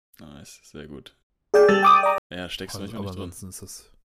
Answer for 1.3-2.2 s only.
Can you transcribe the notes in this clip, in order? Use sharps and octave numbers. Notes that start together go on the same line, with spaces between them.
G#4 D5 G5 G#5
G3 A4 E6 A6
G5 D6 D#6
D5 A#5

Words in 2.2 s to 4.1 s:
Ja, steckst du manchmal nicht drin. ansonsten ist das.